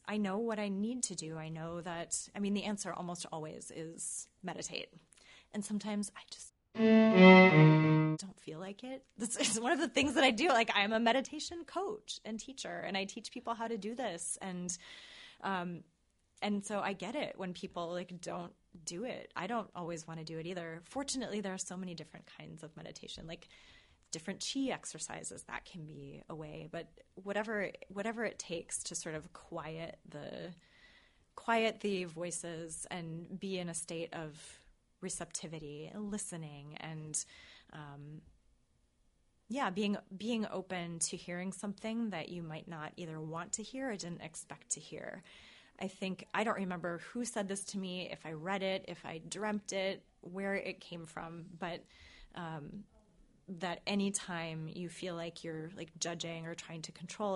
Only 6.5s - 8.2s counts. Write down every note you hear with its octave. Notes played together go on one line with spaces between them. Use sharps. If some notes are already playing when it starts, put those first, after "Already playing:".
A3
F#3
D#3